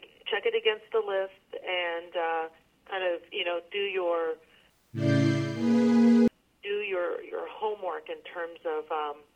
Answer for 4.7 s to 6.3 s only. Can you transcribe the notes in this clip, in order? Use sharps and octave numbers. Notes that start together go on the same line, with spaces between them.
A2 C#3 E4 D5 G6 C7
A#3 G#4 B4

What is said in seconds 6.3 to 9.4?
do your, your homework in terms of um,